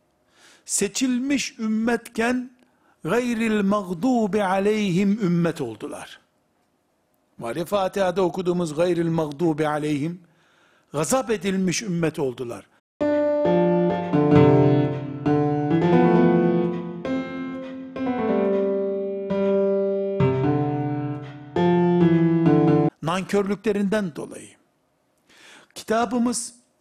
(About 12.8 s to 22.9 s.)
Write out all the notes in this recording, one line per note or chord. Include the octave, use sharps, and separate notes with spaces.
D4
F3
F3
D3
D3
C3
D3
E3
F3
B3
A3
B3
C4
C4
B3
A3
G3
G3
C3
D3
F3
E3
D3
D3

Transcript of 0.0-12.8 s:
Seçilmiş ümmetken gayril mağdubi aleyhim ümmet oldular. Mali Fatiha'da okuduğumuz gayril mağdubi aleyhim gazap edilmiş ümmet oldular.